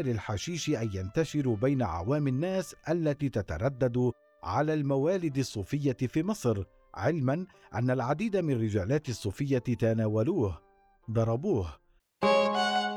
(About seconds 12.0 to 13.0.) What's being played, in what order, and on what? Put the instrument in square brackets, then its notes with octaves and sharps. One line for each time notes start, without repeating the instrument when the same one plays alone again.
[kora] G#3 [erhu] C#5
[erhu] F#5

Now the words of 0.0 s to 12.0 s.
للحشيش أن ينتشر بين عوام الناس التي تتردد على الموالد الصوفية في مصر علما أن العديد من رجالات الصوفية تناولوه ضربوه.